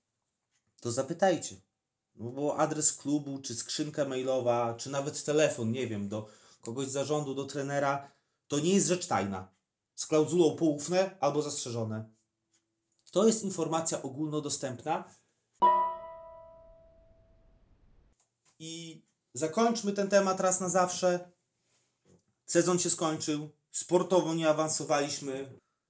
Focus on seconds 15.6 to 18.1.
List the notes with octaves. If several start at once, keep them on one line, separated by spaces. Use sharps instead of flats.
D#5 E5 B5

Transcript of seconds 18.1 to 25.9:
i zakończmy ten temat raz na zawsze. Sezon się skończył, sportowo nie awansowaliśmy.